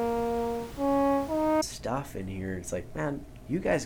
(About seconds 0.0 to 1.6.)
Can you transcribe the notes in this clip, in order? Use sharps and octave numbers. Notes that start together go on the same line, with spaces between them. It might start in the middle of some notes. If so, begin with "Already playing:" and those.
Already playing: A#3
C#4
D#4